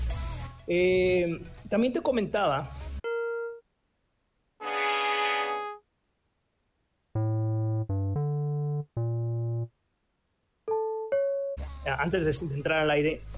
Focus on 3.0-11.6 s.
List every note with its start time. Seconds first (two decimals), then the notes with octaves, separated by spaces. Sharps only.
3.04 A#4
4.63 C#3 B3 D4 G#4
7.15 A2
7.89 G2
8.16 D3
8.97 A#2
10.68 A4 A5
11.12 C#5